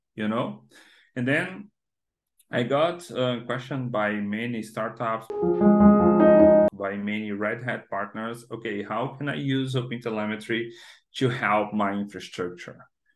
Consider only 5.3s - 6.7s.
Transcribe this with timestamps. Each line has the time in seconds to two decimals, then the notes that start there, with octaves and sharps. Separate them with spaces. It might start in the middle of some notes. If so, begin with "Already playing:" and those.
Already playing: G#4
5.42 F3
5.61 G#3
5.80 G#3
6.00 F3
6.20 D#4
6.40 D#4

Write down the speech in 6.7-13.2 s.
by many Red Hat partners. Okay, how can I use OpenTelemetry to help my infrastructure?